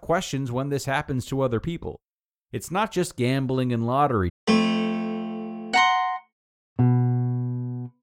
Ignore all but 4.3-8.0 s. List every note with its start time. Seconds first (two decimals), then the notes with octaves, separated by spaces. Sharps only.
4.48 F2 A3
5.73 F#5 A#5 C6
6.79 B2